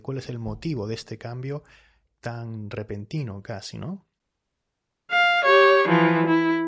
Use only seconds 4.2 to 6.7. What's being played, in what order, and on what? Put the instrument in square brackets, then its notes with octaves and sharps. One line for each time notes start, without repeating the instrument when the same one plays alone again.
[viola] F5
G4 C#5
E3 F3
E4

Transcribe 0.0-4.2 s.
¿Cuál es el motivo de este cambio tan repentino casi? ¿no?